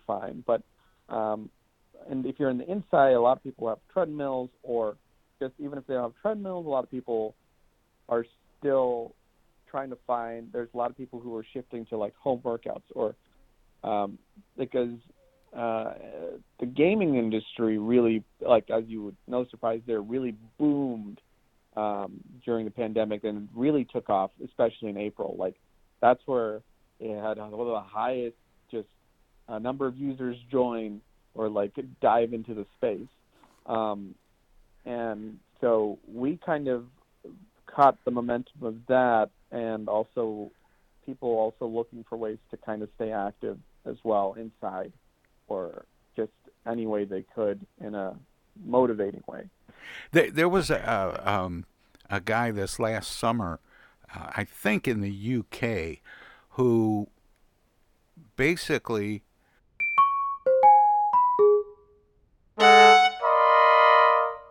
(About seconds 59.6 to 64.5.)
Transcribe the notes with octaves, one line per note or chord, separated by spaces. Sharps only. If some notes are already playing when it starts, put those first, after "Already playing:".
D7
C#6
C5
G#5
B5
G#4
G#3 A4 F#5
A#4 D5 D#5 F5 B5 C6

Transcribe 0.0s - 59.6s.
fine. But um, and if you're in the inside, a lot of people have treadmills, or just even if they don't have treadmills, a lot of people are still trying to find. There's a lot of people who are shifting to like home workouts or um, because uh, the gaming industry really, like as you would no surprise there, really boomed um, during the pandemic and really took off, especially in April. Like that's where it had one of the highest just uh, number of users join or like dive into the space. Um, and so we kind of caught the momentum of that and also people also looking for ways to kind of stay active as well inside or just any way they could in a motivating way. There, there was a, um, a guy this last summer, uh, I think in the UK, who basically